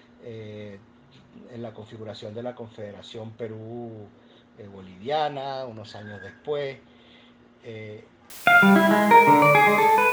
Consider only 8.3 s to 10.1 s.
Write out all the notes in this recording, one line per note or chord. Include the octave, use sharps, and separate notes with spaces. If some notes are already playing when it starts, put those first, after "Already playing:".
F5
G3
E4
G#3
A#4
D3
D5
G#4
G#3
A4
B4